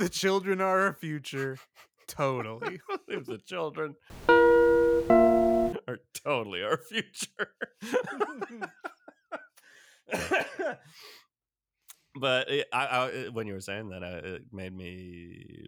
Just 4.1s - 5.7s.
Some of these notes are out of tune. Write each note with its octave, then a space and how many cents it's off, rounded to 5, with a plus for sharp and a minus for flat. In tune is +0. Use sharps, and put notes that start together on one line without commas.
E4 +45 A#4 +40
A#3 +5 F4 +0 E5 +15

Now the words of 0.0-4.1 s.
the children are our future. Totally. if the children